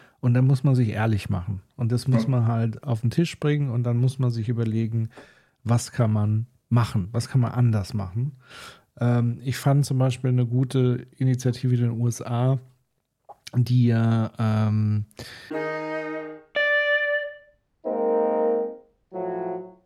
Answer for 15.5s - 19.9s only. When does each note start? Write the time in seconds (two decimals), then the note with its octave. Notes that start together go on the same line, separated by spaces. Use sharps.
15.51 D#3 D#4 G#4
16.56 D5
17.85 G#3 A#3 C4 D#4 A#4
19.12 A2 F3 F#3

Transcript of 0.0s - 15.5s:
Und dann muss man sich ehrlich machen. Und das muss man halt auf den Tisch bringen und dann muss man sich überlegen, was kann man machen, was kann man anders machen. Ähm, ich fand zum Beispiel eine gute Initiative in den USA, die ja, ähm,